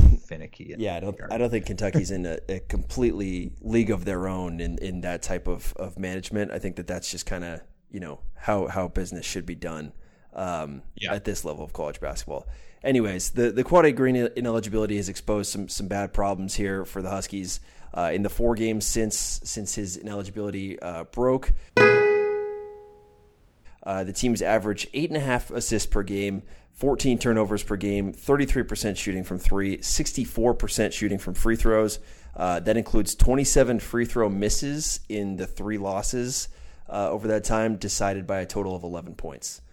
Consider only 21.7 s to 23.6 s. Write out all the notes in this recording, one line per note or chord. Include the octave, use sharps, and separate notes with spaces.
G#4 B4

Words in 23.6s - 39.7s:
uh, the team's average eight and a half assists per game, 14 turnovers per game, 33% shooting from three, 64% shooting from free throws. Uh, that includes 27 free throw misses in the three losses uh, over that time, decided by a total of 11 points.